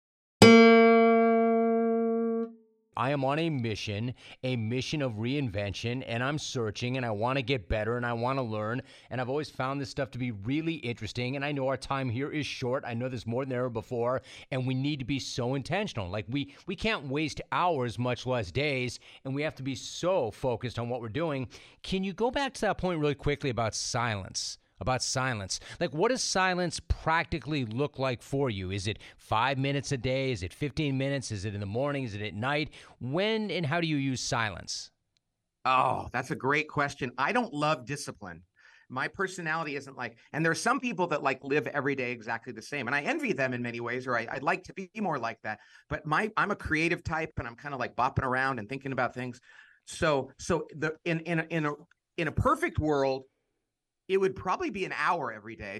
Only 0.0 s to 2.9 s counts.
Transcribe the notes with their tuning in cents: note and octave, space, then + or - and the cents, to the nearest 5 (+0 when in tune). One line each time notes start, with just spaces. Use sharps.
A#3 -35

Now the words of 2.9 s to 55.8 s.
I am on a mission, a mission of reinvention, and I'm searching and I want to get better and I want to learn. And I've always found this stuff to be really interesting. And I know our time here is short. I know there's more than ever before. And we need to be so intentional. Like we we can't waste hours, much less days, and we have to be so focused on what we're doing. Can you go back to that point really quickly about silence? About silence. Like, what does silence practically look like for you? Is it five minutes a day? Is it 15 minutes? Is it in the morning? Is it at night? When and how do you use silence? Oh, that's a great question. I don't love discipline. My personality isn't like, and there's some people that like live every day exactly the same, and I envy them in many ways, or I, would like to be more like that. But my, I'm a creative type, and I'm kind of like bopping around and thinking about things. So, so the in in in a in a perfect world, it would probably be an hour every day.